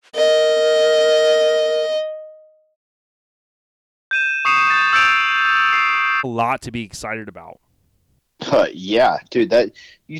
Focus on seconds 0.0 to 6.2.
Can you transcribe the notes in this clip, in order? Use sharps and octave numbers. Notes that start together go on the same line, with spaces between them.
A#4 D#5
G6 D#7 E7
C#6 D#6 C7 C#7 E7
G6 A6
E6 G6 A6 C#7 D7 F7
C7